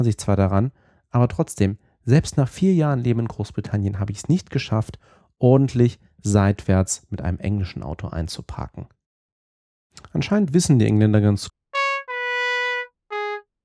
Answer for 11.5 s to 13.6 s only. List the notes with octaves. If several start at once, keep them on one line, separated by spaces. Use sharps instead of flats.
C#5
B4
G#4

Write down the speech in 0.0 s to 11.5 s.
man sich zwar daran, aber trotzdem, selbst nach vier Jahren Leben in Großbritannien habe ich es nicht geschafft, ordentlich seitwärts mit einem englischen Auto einzuparken. Anscheinend wissen die Engländer ganz